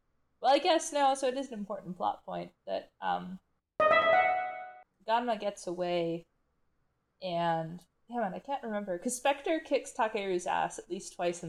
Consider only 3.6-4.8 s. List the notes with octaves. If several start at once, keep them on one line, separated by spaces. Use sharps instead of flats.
D#5
E5
E5
F#5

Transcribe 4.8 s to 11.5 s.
Ganma gets away and damn it, I can't remember because Spectre kicks Takeru's ass at least twice in